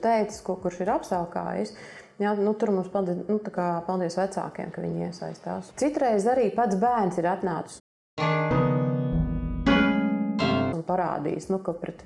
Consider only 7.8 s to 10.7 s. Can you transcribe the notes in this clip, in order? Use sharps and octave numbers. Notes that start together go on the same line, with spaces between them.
D#3 D4 G#4
C#3 F3 B3 D#4
D#1 G#1 E3
F#3 G#3 A3 C#4 G#4 B4
G1 C3 C5 E5 F5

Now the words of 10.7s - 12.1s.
un parādījis, nu, ka pret